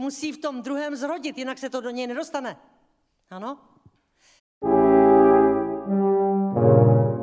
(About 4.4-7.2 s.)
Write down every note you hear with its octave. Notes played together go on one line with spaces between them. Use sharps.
A1 C#4 E4 G4 G#4
G3
G2 A#2 C#3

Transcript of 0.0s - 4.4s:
musí v tom druhém zrodit, jinak se to do něj nedostane. Ano?